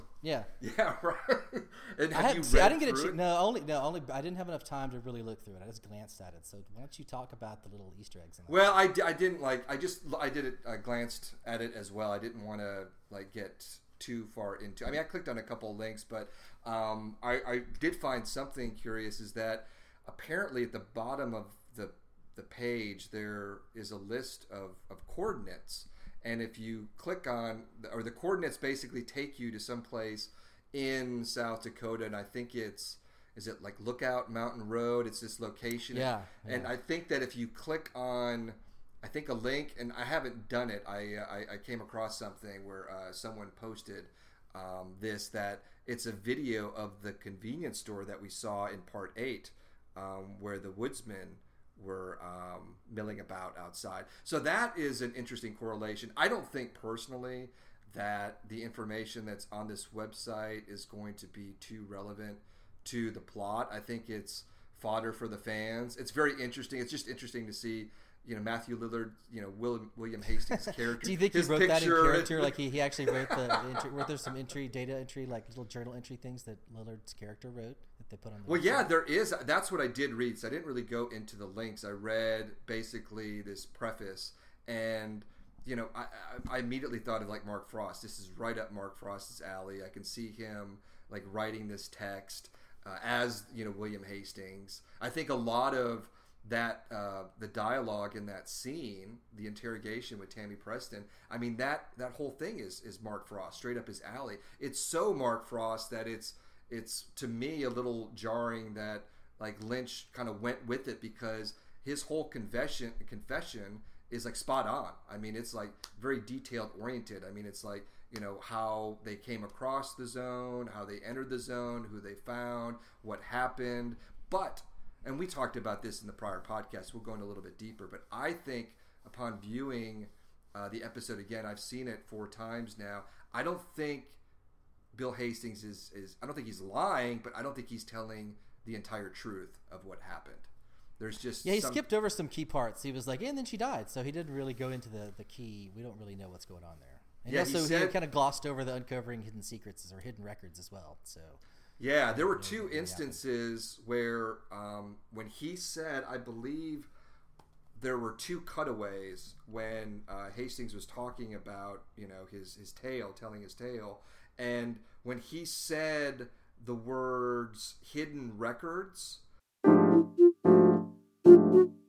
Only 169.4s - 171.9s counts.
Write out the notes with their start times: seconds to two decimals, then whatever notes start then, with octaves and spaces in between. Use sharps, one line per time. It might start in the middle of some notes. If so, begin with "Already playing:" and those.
169.64 G#2 F3 A3 D4 D#4 G4
169.91 E4
170.18 F4
170.45 G#2 F3 A3 D4 F#4 G4
171.25 G#2 F3 A3 D4 F4 G4
171.52 F#4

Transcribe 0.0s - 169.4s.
Zone. Yeah. Yeah, right. And I, have had, you see, I didn't get a ch- it? no only no only I didn't have enough time to really look through it. I just glanced at it. So why don't you talk about the little Easter eggs? In it? Well, I, I didn't like. I just I did it. I glanced at it as well. I didn't want to like get too far into. I mean, I clicked on a couple links, but um, I, I did find something curious. Is that apparently at the bottom of the the page there is a list of, of coordinates, and if you click on or the coordinates basically take you to some place in South Dakota, and I think it's. Is it like Lookout Mountain Road? It's this location. Yeah, And. I think that if you click on, I think a link, and I haven't done it. I uh, I, I came across something where uh, someone posted um, this that it's a video of the convenience store that we saw in part eight, um, where the woodsmen were um, milling about outside. So that is an interesting correlation. I don't think personally that the information that's on this website is going to be too relevant to the plot. I think it's fodder for the fans. It's very interesting. It's just interesting to see, you know, Matthew Lillard, you know, William, William Hastings' character. Do you think he wrote that in picture- character? Like he, he actually wrote the entry, wrote there some entry data entry like little journal entry things that Lillard's character wrote that they put on. The Well, yeah, there is. That's what I did read. So I didn't really go into the links. I read basically this preface, and you know, I, I, I immediately thought of like Mark Frost. This is right up Mark Frost's alley. I can see him like writing this text uh, as you know William Hastings. I think a lot of that uh, the dialogue in that scene, the interrogation with Tammy Preston. I mean that that whole thing is is Mark Frost, straight up his alley. It's so Mark Frost that it's it's to me a little jarring that like Lynch kind of went with it because his whole confession confession is like spot on. I mean, it's like very detailed oriented. I mean, it's like you know how they came across the zone, how they entered the zone, who they found, what happened. But and we talked about this in the prior podcast. We'll go in a little bit deeper, but I think upon viewing uh, the episode again, I've seen it four times now. I don't think Bill Hastings is is I don't think he's lying, but I don't think he's telling the entire truth of what happened. There's just yeah. He some- skipped over some key parts. He was like, and then she died, so he didn't really go into the the key. We don't really know what's going on there. And Yeah, he also he, said- kind of glossed over the uncovering hidden secrets or hidden records as well. So Yeah, there were two instances where um, when he said, I believe there were two cutaways when uh, Hastings was talking about, you know, his his tale, telling his tale, and when he said the words hidden records,